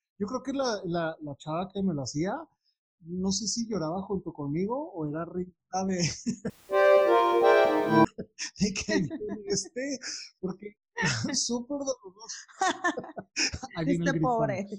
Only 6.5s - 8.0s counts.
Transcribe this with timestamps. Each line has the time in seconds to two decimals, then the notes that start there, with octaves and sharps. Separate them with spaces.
6.72 G4 C5 D5
7.07 F4 A#4
7.43 G#4 A#4 C5 D5 E5 G5
7.67 D#4
7.86 A#2 D#3 A3 E4 G5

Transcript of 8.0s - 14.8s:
de que esté, porque súper doloroso. este pobre.